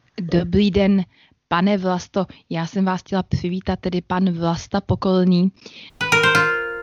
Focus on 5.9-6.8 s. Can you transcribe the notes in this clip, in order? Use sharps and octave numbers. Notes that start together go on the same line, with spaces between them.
B4
A#4
C5
F4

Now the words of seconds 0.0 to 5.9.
Dobrý den, pane Vlasto. Já jsem vás chtěla přivítat, tedy pan Vlasta Pokolný.